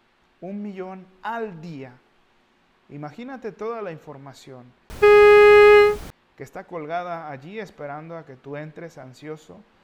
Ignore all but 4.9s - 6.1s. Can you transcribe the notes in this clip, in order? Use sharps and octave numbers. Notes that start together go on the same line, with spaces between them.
G#4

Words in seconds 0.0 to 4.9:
Un millón al día. Imagínate toda la información